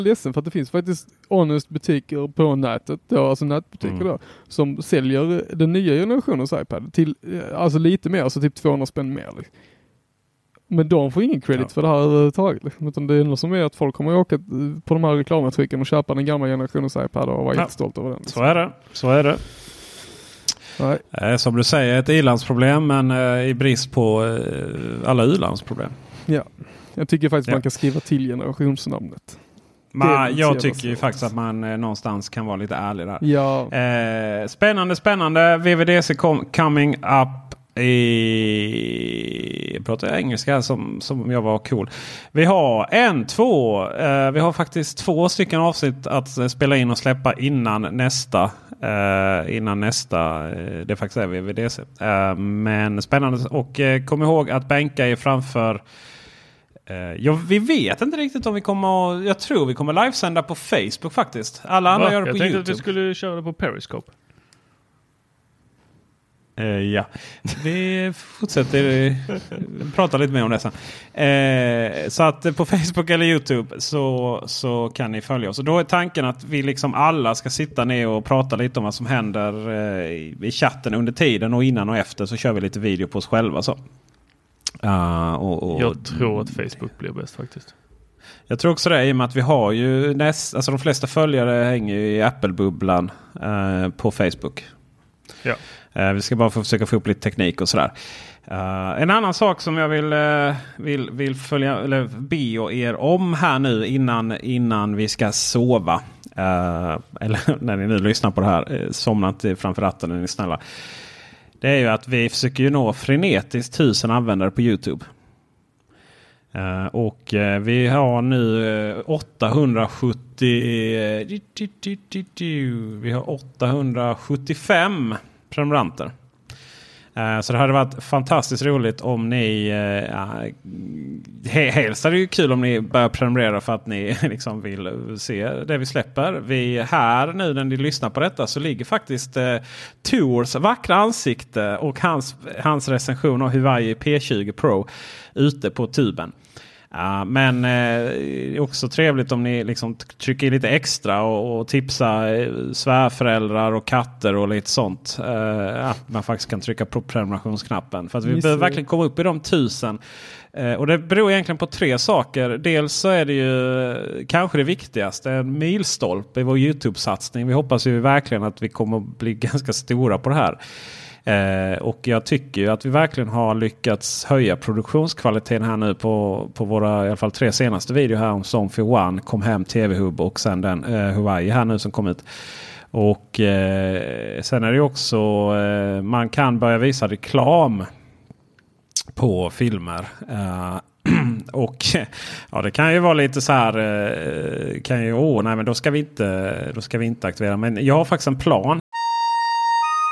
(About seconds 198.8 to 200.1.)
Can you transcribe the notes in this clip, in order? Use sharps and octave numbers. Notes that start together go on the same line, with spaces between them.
A#5
D#6